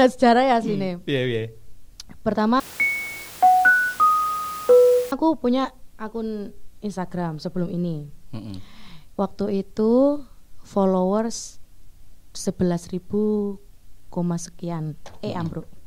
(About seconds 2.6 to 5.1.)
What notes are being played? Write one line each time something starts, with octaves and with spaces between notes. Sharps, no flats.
C#7
F#5
F#6
D#6
B4